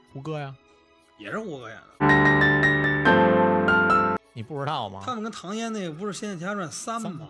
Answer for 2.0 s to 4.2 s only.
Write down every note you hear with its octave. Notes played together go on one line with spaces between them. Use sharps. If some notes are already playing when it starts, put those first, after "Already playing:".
Already playing: D2 D3 G3 D4
A#6
A#6
A6
A#6
A6
G2 F3 A3 C4 G6
F6
E6